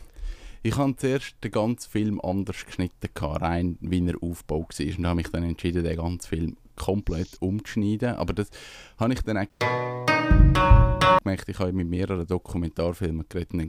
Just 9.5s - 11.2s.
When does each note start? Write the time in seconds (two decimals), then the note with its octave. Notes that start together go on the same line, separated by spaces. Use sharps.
9.61 B2
10.08 D#4
10.30 D#3
10.39 C#3
10.55 F#3
10.70 A#2
11.01 F#3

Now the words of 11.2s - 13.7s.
gemerkt, ich habe mit mehreren Dokumentarfilmen geredet und